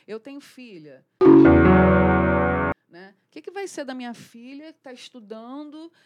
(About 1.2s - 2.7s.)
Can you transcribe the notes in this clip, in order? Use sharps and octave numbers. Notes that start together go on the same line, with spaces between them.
F#4
C#3 C#4 E4
E2
F#3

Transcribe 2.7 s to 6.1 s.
né? O que, que vai ser da minha filha que está estudando?